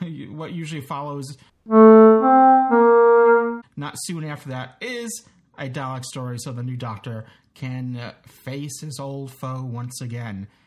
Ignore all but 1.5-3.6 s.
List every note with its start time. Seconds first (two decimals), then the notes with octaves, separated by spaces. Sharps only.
1.69 A3
2.21 C4
2.71 A#3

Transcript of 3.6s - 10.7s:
Not soon after that is a Dalek story, so the new Doctor can uh, face his old foe once again.